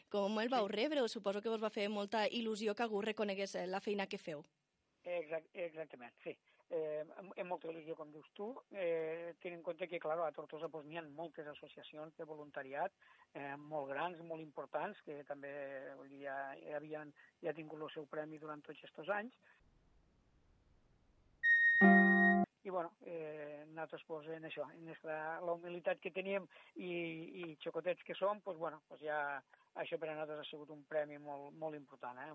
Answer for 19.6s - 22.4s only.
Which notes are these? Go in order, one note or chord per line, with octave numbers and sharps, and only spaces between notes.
A#6
G3 F4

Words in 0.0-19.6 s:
Com el vau rebre? Suposo que vos va fer molta il·lusió que algú reconegués la feina que feu. Exact, exactament, sí eh, amb molta il·lusió, com dius tu, eh, tenint en compte que, clar, a Tortosa doncs, n'hi ha moltes associacions de voluntariat eh, molt grans, molt importants, que també ja, ja havien ja tingut el seu premi durant tots aquests anys,